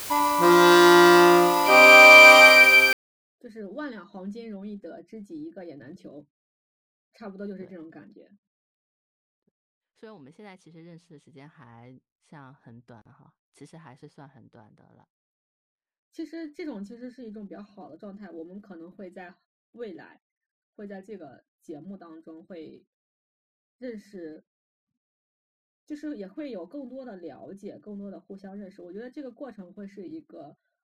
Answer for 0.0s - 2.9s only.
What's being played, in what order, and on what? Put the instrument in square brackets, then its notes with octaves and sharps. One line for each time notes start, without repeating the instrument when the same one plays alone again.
[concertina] D4 B5
[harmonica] F3
[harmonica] C4 G4 D#5 [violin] G6 D7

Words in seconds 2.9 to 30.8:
就是万两黄金容易得，知己一个也难求，差不多就是这种感觉。所以我们现在其实认识的时间还像很短哈，其实还是算很短的了。其实这种其实是一种比较好的状态，我们可能会在未来，会在这个。节目当中会认识，就是也会有更多的了解，更多的互相认识。我觉得这个过程会是一个，